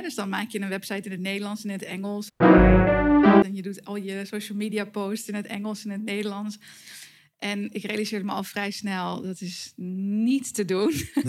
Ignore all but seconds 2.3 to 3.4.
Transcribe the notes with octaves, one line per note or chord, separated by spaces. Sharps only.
B2 E3 F#3 A#3 C4 D#4
G#1 F#3
D4
G3 G#3 E4 G4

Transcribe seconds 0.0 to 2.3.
Dus dan maak je een website in het Nederlands en in het Engels.